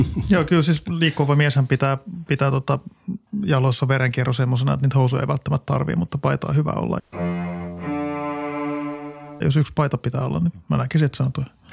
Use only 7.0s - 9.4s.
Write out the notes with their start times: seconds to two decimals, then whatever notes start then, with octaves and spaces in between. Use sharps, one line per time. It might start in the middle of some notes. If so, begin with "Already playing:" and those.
7.11 F2
7.81 D3